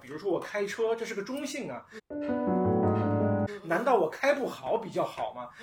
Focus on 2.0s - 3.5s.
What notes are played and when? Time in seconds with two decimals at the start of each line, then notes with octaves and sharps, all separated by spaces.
2.10 D4
2.28 B3
2.47 F#3
2.65 A2
2.83 G#2
3.01 D4
3.20 G#3